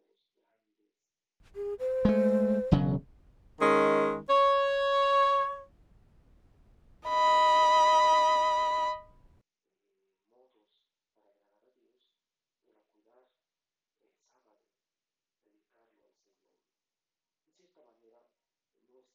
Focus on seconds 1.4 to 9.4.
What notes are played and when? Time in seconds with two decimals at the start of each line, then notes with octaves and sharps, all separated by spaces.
1.56 G#4
1.79 C5
2.05 G#3 A3
2.71 E1 C#3 F#3
3.61 D#3 G#3 C#4
4.30 C#5
7.09 D#5 B5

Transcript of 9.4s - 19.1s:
eh, modos para agradar a Dios era cuidar el sábado, dedicarlo al Señor. En cierta manera no es